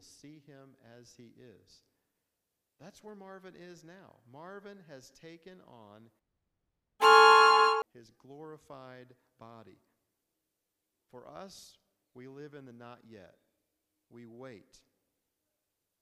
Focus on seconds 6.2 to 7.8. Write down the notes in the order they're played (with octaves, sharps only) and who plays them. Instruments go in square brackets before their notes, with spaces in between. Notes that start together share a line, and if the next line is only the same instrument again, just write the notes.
[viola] A4 G#5 [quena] C6 [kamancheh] C#6 F6